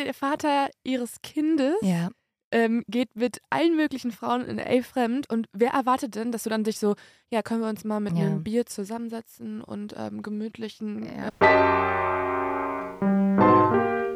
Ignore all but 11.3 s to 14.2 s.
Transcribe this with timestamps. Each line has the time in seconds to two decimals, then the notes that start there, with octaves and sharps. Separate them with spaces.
11.41 F#2 G4 D#5 A5 B6
13.02 G3
13.38 G#2 B2 A5 C6
13.71 A#3 G4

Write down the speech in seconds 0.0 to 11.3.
der Vater ihres Kindes Ja, ähm, geht mit allen möglichen Frauen in LA fremd und wer erwartet denn, dass du dann dich so, ja, können wir uns mal mit Ja. einem Bier zusammensetzen und ähm, gemütlichen Ja.